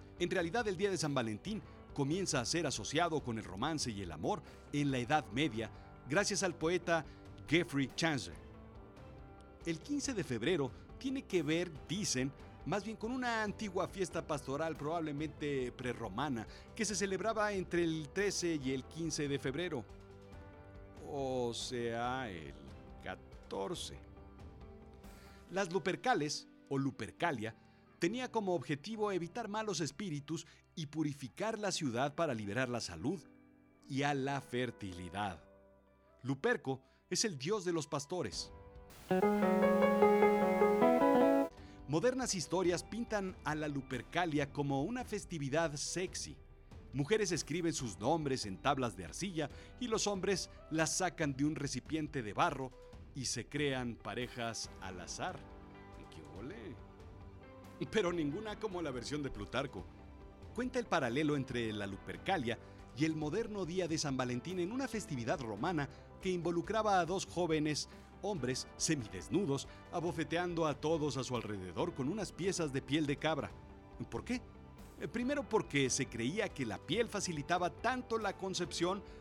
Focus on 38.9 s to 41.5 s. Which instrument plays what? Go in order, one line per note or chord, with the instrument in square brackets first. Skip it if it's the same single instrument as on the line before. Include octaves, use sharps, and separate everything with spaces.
[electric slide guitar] F#3
[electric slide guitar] G#3 [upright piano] G#4
[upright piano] F#3
C#5
C#5
G#4
G#4
F#3
G#4
[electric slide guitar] B3 [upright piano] E4
[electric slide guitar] C#4 [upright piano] B4
[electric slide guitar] B3
[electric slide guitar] C#4 [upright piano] E4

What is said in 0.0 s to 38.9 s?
En realidad, el día de San Valentín comienza a ser asociado con el romance y el amor en la Edad Media gracias al poeta Geoffrey Chaucer. El 15 de febrero tiene que ver, dicen, más bien con una antigua fiesta pastoral probablemente prerromana que se celebraba entre el 13 y el 15 de febrero. O sea, el 14. Las Lupercales, o Lupercalia, tenía como objetivo evitar malos espíritus y purificar la ciudad para liberar la salud y a la fertilidad. Luperco es el dios de los pastores.